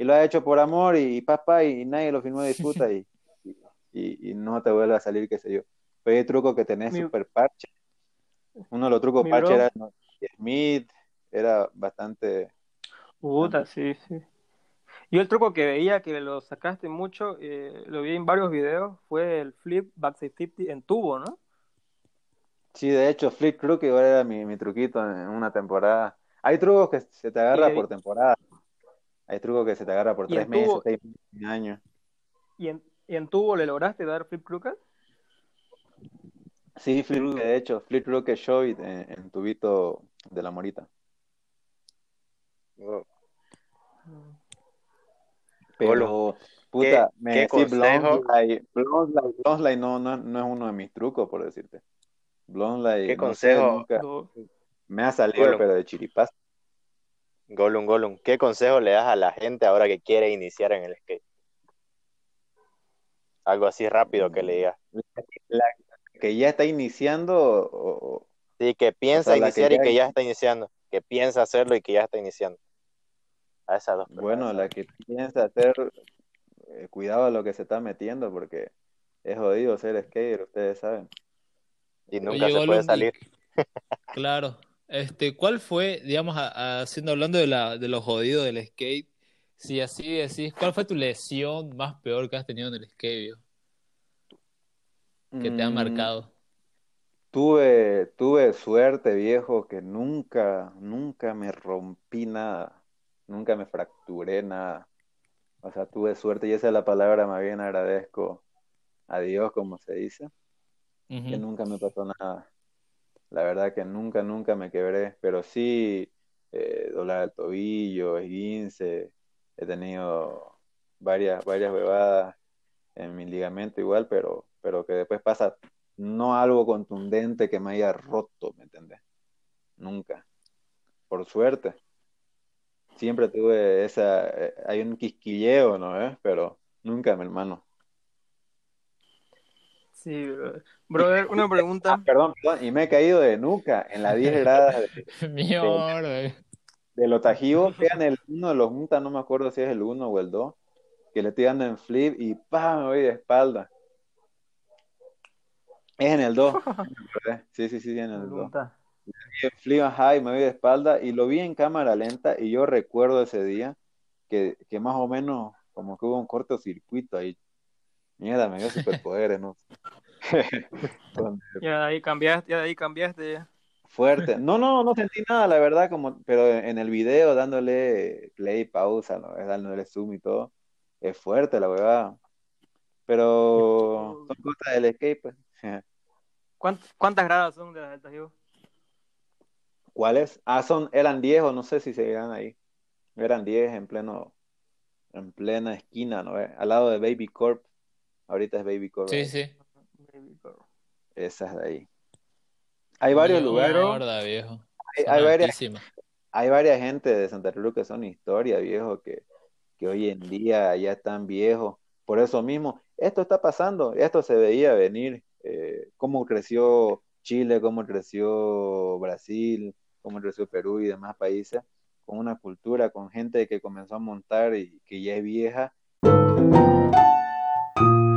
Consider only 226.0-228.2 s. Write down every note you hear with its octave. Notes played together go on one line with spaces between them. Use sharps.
G1 G#2 A4 B4
E3 C4
F#1 F3 B3 G5 A#5
F#5 A5
A#2 D#6